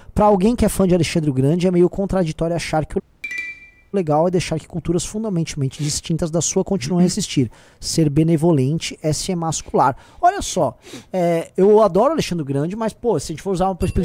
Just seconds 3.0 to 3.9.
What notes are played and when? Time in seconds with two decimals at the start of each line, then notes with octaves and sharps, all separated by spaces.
3.24 D7
3.31 B6
3.38 D7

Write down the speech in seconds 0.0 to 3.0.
Pra alguém que é fã de Alexandre o Grande, é meio contraditório achar que o